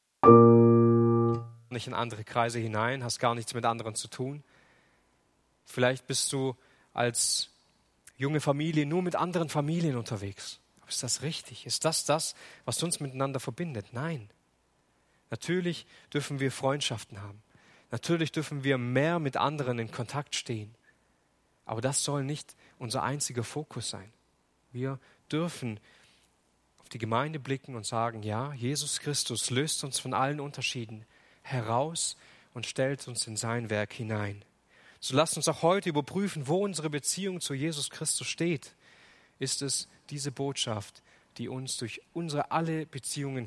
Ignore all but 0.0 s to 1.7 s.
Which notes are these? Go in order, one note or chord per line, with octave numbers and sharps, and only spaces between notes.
A#2 A#4 D6